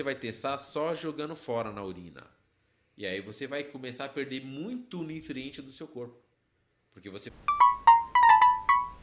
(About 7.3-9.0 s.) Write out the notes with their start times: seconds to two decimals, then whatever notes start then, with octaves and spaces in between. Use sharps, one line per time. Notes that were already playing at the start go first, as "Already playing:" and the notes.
7.48 D6
7.60 B5 C#6
7.87 A#5 C6
8.15 B5
8.23 A#5
8.29 A5 B5
8.41 A5 B5
8.69 B5 C#6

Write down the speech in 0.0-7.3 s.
vai testar só jogando fora na urina. E aí você vai começar a perder muito nutriente do seu corpo, porque você